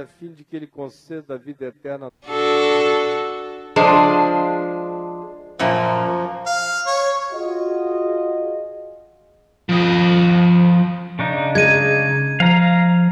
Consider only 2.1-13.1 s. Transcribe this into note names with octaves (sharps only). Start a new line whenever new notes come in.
D4 F#4 A4
F3 G#3 D4 C5
F#2 A#2 F3 A#3
F5
C#5
F4 F#4 G#4 D#5
F3 D#5
C#3 D4 D#4
G#3 G#6 D#7
F3 F5 A#5